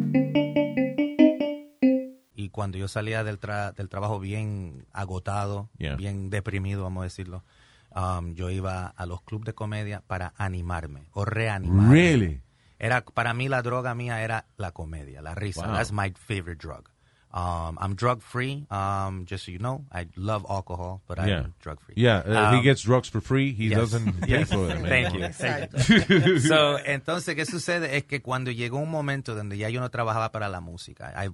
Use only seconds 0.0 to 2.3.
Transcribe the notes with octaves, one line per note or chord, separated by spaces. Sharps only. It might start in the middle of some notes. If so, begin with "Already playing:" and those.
Already playing: D3 G3 A#3
C4
D4
D4
C4
D4
C4 D#4
D4
C4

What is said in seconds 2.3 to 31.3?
Y cuando yo salía del, tra- del trabajo bien agotado, Yeah. bien deprimido, vamos a decirlo, um, yo iba a los clubes de comedia para animarme o reanimarme. Really? Era, para mí la droga mía era la comedia, la risa. Wow. That's my favorite drug. Um, I'm drug free, um, just so you know. I love alcohol, but yeah. I'm drug free. Yeah, uh, he Um, gets drugs for free. He Yes. doesn't pay Yes. for them. Thank you. Thank you. So, entonces, ¿qué sucede? Es que cuando llegó un momento donde ya yo no trabajaba para la música, I